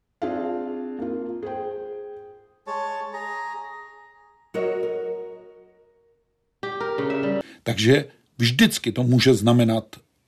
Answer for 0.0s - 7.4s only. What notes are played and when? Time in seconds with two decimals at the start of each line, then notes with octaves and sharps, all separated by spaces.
0.22 C4 D4 F4 G#4 F5
0.99 A#3 F4
1.43 G#4 C5 G5
2.67 G#3 C#5 A5
3.13 G#4 A#5
4.54 F#3 F#4 A#4 C#5 D#5
4.83 A#4
6.63 G4
6.80 A#4
6.98 C#3
7.10 E5
7.23 G3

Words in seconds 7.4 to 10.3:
Takže vždycky to může znamenat